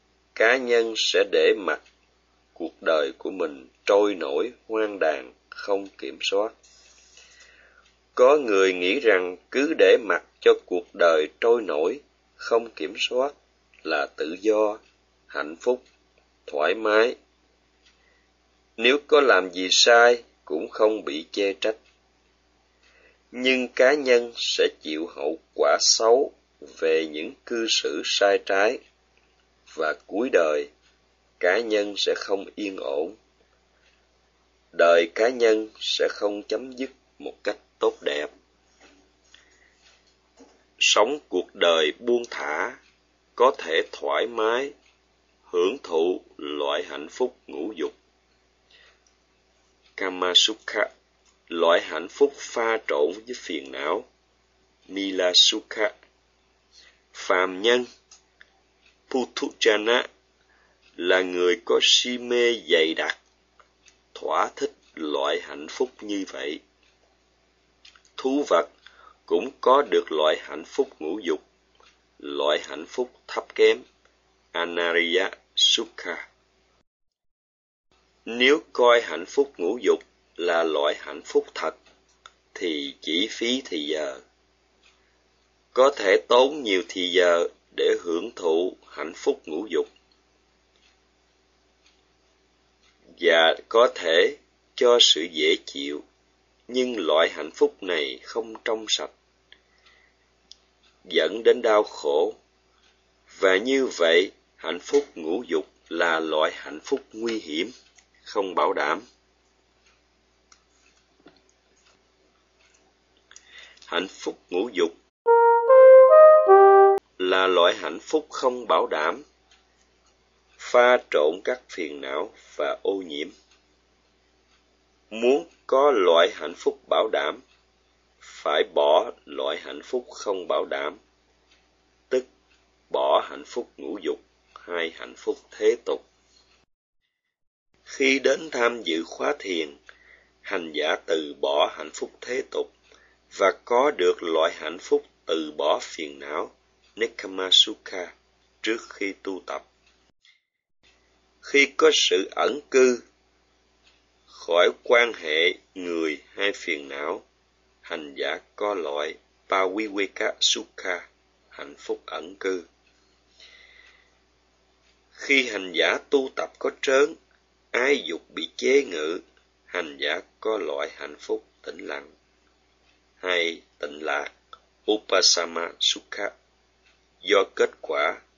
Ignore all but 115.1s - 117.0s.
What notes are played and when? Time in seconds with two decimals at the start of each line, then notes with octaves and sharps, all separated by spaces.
115.27 A#4
115.69 C5
116.10 D#5
116.49 G4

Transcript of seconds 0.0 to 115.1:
cá nhân sẽ để mặc cuộc đời của mình trôi nổi, hoang đàn, không kiểm soát. Có người nghĩ rằng cứ để mặc cho cuộc đời trôi nổi, không kiểm soát là tự do, hạnh phúc, thoải mái. Nếu có làm gì sai cũng không bị chê trách. Nhưng cá nhân sẽ chịu hậu quả xấu về những cư xử sai trái. Và cuối đời, cá nhân sẽ không yên ổn. Đời cá nhân sẽ không chấm dứt một cách tốt đẹp. Sống cuộc đời buông thả có thể thoải mái hưởng thụ loại hạnh phúc ngũ dục Kamasukha, loại hạnh phúc pha trộn với phiền não. Nila Sukha, phàm nhân, Puthujana là người có si mê dày đặc, thỏa thích loại hạnh phúc như vậy. Thú vật cũng có được loại hạnh phúc ngũ dục, loại hạnh phúc thấp kém, Anariya Sukha. Nếu coi hạnh phúc ngũ dục là loại hạnh phúc thật, thì chỉ phí thì giờ. Có thể tốn nhiều thì giờ để hưởng thụ hạnh phúc ngũ dục. Và có thể cho sự dễ chịu, nhưng loại hạnh phúc này không trong sạch, dẫn đến đau khổ. Và như vậy, hạnh phúc ngũ dục là loại hạnh phúc nguy hiểm, không bảo đảm. Hạnh phúc ngũ dục